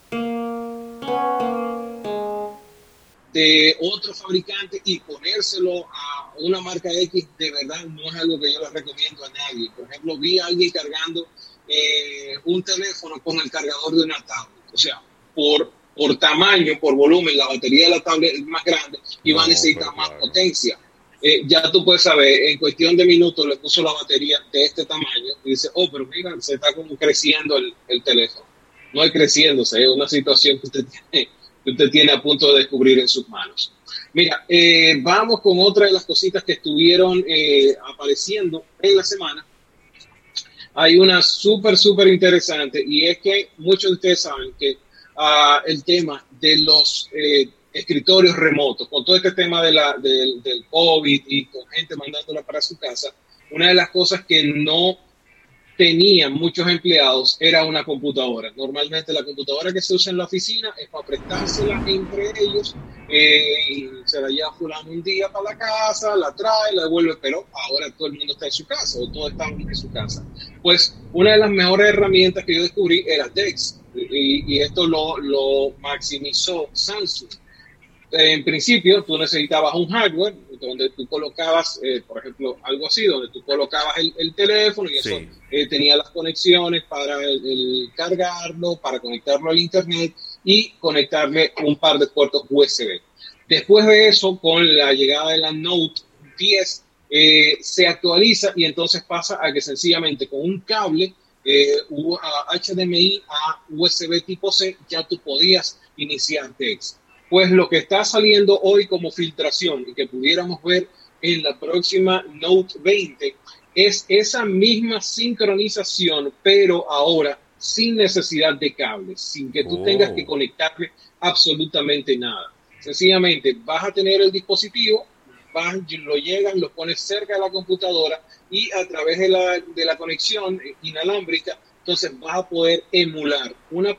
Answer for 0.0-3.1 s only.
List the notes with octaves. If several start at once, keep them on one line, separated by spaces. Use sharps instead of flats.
A#3
C#4
B3
A#3
G#3